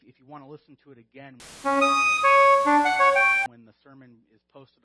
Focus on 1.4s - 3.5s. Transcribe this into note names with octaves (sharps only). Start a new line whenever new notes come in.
C#4
D#6
C#5
D4
F#5
C#5
G5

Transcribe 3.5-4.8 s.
when the sermon is posted